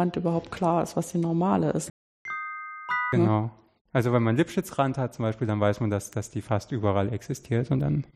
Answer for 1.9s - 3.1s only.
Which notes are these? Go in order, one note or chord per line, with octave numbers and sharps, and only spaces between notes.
D#6 G6 C7
B5 D#6 F#6 B6